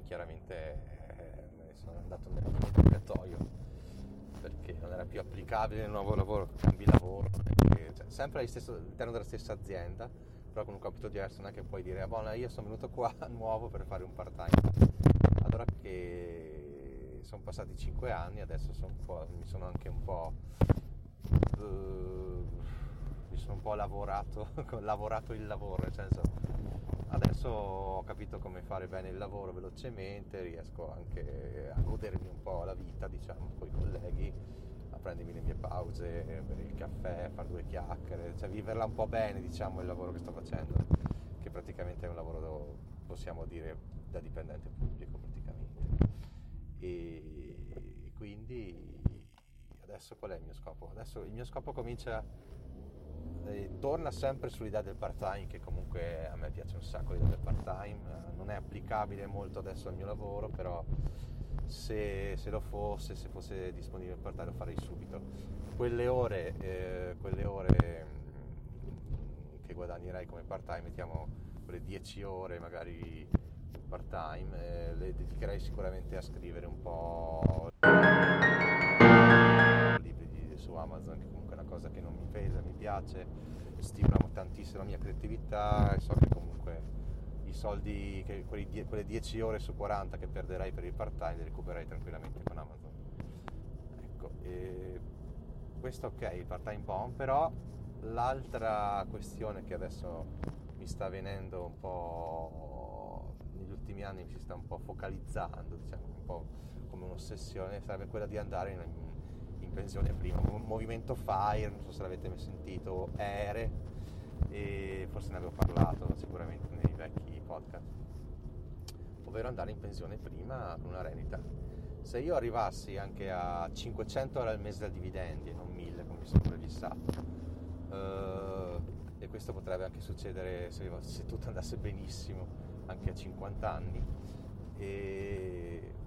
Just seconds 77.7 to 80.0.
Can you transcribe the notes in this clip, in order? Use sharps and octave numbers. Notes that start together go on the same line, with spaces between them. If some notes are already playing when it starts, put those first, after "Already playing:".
F#1 F#2 F3 G#3 F#6
G#6
G#6
A#6
C#7
C#7
C2 A#2 F3 A#3 C7
G#6
G#6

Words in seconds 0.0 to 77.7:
chiaramente eh, sono andato nel dimenticatoio perché non era più applicabile nel nuovo lavoro, cambi lavoro, perché, cioè, sempre all'interno della stessa azienda però con un compito diverso non è che puoi dire ah, buona io sono venuto qua nuovo per fare un part time allora che sono passati 5 anni adesso sono mi sono anche un po' uh, mi sono un po' lavorato lavorato il lavoro nel senso adesso ho capito come fare bene il lavoro velocemente riesco anche a godermi un po' la vita diciamo con i colleghi a prendermi le mie pause per il caffè, fare due chiacchiere, cioè viverla un po' bene, diciamo, il lavoro che sto facendo, che praticamente è un lavoro, possiamo dire, da dipendente pubblico praticamente. E quindi adesso qual è il mio scopo? Adesso il mio scopo comincia, eh, torna sempre sull'idea del part-time, che comunque a me piace un sacco l'idea del part-time, non è applicabile molto adesso al mio lavoro, però se, se, lo fosse, se fosse disponibile per te lo farei subito. Quelle ore, eh, quelle ore mm, che guadagnerai come part time, mettiamo quelle 10 ore magari part time, eh, le dedicherei sicuramente a scrivere un po'